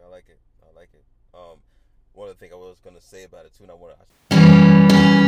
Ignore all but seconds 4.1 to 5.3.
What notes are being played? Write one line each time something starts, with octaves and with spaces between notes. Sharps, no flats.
F#2 E3 G3 C#4
C#4